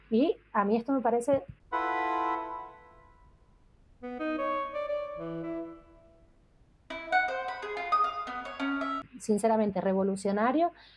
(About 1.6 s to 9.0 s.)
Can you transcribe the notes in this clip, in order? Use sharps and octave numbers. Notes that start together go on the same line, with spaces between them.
E4 F4 A4 B4 F#5 B5
B3
D#4
C#5
D5
D5
E3
E4
E4
F#5
C5
B5
G#4
F4
D#6
F5
B3
C#5
C#4
E5